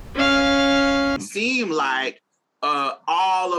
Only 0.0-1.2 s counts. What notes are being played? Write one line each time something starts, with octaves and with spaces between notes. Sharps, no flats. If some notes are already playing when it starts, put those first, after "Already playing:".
C#4 F5